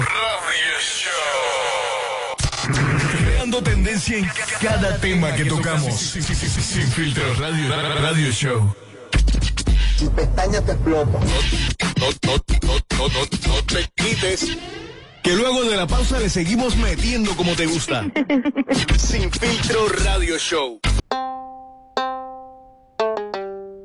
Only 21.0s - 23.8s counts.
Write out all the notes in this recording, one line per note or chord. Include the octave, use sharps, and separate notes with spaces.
C4
C4
A3
G#3
G3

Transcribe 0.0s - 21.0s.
Radio Show. Tendencia en cada tema que tocamos. Sí, sí, sí, sí, Sin filtro. Radio, radio Show. Tu pestaña te explota. No, no, no, no, no, no te quites. Que luego de la pausa le seguimos metiendo como te gusta. Sin filtro radio show.